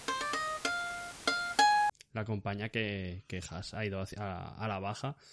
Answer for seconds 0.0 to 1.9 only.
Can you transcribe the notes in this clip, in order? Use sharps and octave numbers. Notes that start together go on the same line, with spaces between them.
C5
D5
D#5
F5
F5
G#5